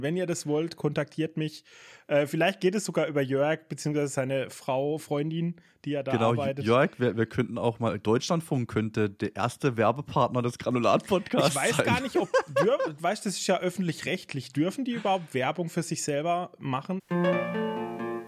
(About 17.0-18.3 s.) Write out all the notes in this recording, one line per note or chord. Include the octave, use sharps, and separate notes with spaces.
F3
C#5
A#2 D5
A3
A#2
A#2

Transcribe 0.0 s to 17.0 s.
Wenn ihr das wollt, kontaktiert mich. Äh, vielleicht geht es sogar über Jörg, beziehungsweise seine Frau, Freundin, die ja da Genau, arbeitet. Jörg, wir, wir könnten auch mal, Deutschlandfunk könnte der erste Werbepartner des Granulat-Podcasts Ich weiß sein. gar nicht, ob, dür, weißt, das ist ja öffentlich-rechtlich. Dürfen die überhaupt Werbung für sich selber machen?